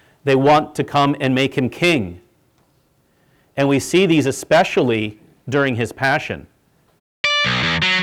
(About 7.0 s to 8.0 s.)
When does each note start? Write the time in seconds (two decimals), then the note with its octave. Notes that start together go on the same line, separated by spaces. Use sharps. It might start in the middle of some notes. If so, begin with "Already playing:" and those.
7.25 D5
7.45 B1
7.63 E2
7.82 F#3